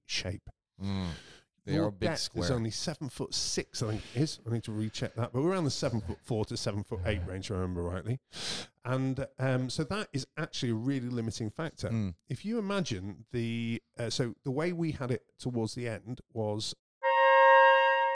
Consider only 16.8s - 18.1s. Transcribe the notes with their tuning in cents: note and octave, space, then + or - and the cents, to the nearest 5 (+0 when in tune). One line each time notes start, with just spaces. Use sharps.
C5 +45 A#5 +5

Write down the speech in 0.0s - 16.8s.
shape. They Your are a big square. is only seven foot six, I think it is. I need to recheck that, but we're around the seven foot four to seven foot eight range, if I remember rightly. And um, so that is actually a really limiting factor. Hmm. If you imagine the uh, so the way we had it towards the end was